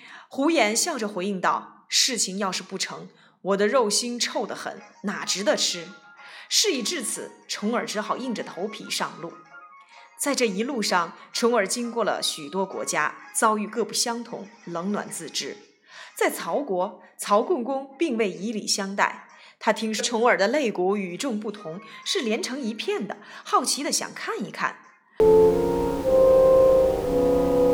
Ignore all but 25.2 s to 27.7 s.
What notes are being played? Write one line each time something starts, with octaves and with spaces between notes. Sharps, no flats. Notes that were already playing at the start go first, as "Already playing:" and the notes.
Already playing: F2 C#3 F3 A4
A#4
G2 D#3 F#3 C5
E2 C#3 F3 B4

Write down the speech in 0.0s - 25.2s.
胡衍笑着回应道：“事情要是不成，我的肉腥臭得很，哪值得吃？”事已至此，重耳只好硬着头皮上路。在这一路上，重耳经过了许多国家，遭遇各不相同，冷暖自知。在曹国，曹共公并未以礼相待。他听说重耳的肋骨与众不同，是连成一片的，好奇的想看一看。